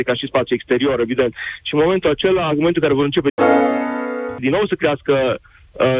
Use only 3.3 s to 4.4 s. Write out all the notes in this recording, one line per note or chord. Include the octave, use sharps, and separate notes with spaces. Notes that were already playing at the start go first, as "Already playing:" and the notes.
B3 C#4 A4 D#5 F5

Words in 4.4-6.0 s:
din nou să crească Uh,